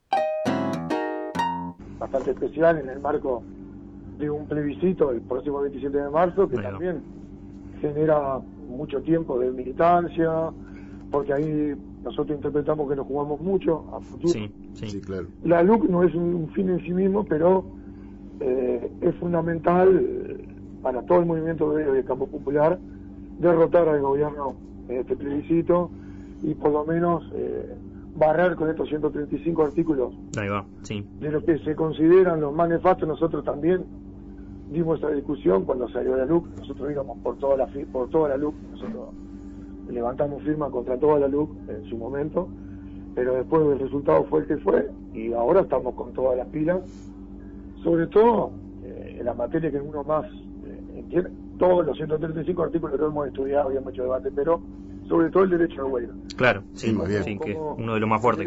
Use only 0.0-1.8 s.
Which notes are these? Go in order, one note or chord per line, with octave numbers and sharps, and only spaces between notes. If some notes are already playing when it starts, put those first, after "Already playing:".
D#5 G5
G#2 D3 F#3 C4 C#4 E4
E2
D#4 F#4 G#4 A#4
F2 A#5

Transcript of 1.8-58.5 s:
bastante especial en el marco de un plebiscito el próximo 27 de marzo, que también genera mucho tiempo de militancia, porque ahí nosotros interpretamos que nos jugamos mucho a futuro. Sí, sí. claro. La LUC no es un, un fin en sí mismo, pero eh, es fundamental eh, para todo el movimiento del campo popular derrotar al gobierno en este plebiscito y por lo menos eh, barrer con estos 135 artículos Ahí va, sí. de lo que se consideran los más nefastos. Nosotros también dimos esa discusión cuando salió la LUC. Nosotros íbamos por toda la, por toda la LUC. Nosotros levantamos firma contra toda la LUC en su momento, pero después el resultado fue el que fue y ahora estamos con todas las pilas, sobre todo eh, en la materia que uno más eh, entiende. Todos los 135 artículos que hemos estudiado y hemos hecho debate, pero sobre todo el derecho de huelga. Claro, sí, más bien. sí, que uno de los más fuertes.